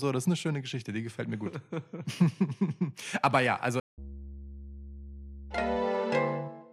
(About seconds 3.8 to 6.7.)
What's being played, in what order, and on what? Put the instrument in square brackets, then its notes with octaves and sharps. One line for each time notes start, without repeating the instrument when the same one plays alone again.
[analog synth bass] C#2
[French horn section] G3 [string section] A#3 A4 B4 [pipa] D#5 F5
[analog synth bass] D3 [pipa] E3 C5